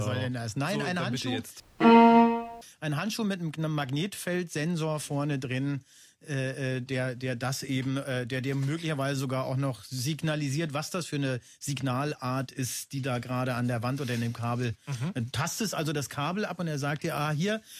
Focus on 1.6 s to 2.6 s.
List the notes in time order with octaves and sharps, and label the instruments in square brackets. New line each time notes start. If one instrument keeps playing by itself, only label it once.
[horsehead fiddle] A#3